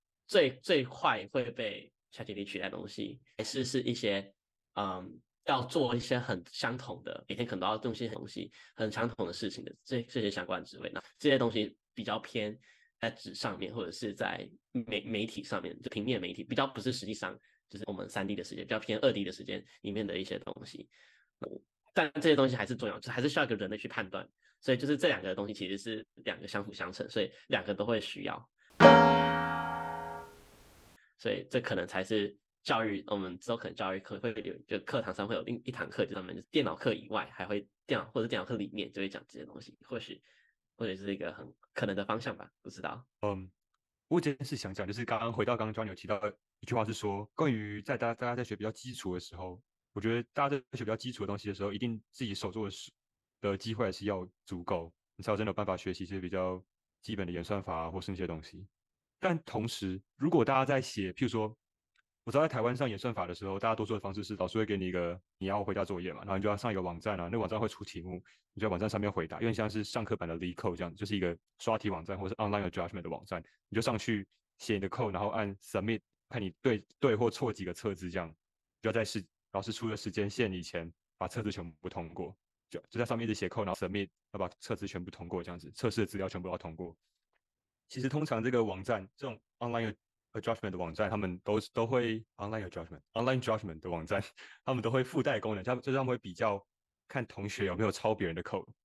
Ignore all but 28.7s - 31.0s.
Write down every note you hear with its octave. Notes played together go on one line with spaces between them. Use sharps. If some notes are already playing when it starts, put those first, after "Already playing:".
E2 A#3 C#4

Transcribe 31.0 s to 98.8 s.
所以这可能才是。教育，我们之后可能教育课会有，就课堂上会有另一堂课，就专门就是电脑课以外，还会电脑或者电脑课里面就会讲这些东西，或许或者是一个很可能的方向吧，不知道。嗯，我这件事想讲，就是刚刚回到刚刚庄有提到一句话，是说关于在大家大家在学比较基础的时候，我觉得大家在学比较基础的东西的时候，一定自己手做的事的机会是要足够，你才有真的办法学习一些比较基本的演算法啊，或是那些东西。但同时，如果大家在写，譬如说。我知道在台湾上演算法的时候，大家多数的方式是老师会给你一个你要回家作业嘛，然后你就要上一个网站啊，那网站会出题目，你就在网站上面回答，有点像是上课版的 LeetCode 这样，就是一个刷题网站或者是 Online judgment 的网站，你就上去 写你的 code，然后按 Submit，看你对对或错几个测字这样，就要在时老师出的时间线以前把测字全部通过，就就在上面一直写 code，然后 Submit，要把测字全部通过这样子，测试的资料全部要通过。其实通常这个网站这种 Online Adjustment 的网站，他们都都会 Online Adjustment，Online Adjustment 的网站，他们都会附带功能，他们就是他们会比较 看同学有没有抄别人的 code，